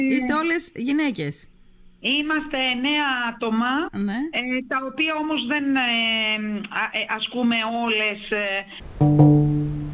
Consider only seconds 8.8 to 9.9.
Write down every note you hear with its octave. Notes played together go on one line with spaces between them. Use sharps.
D3
D3